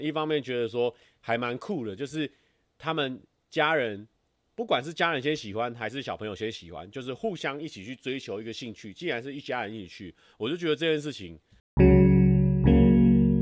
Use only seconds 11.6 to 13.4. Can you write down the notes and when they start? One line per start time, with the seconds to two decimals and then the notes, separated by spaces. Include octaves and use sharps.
11.77 C#2 C#3 F#3
12.64 C#2 C#3 F#3 A#3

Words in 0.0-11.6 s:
一方面觉得说还蛮酷的，就是他们家人，不管是家人先喜欢还是小朋友先喜欢，就是互相一起去追求一个兴趣。既然是一家人一起去，我就觉得这件事情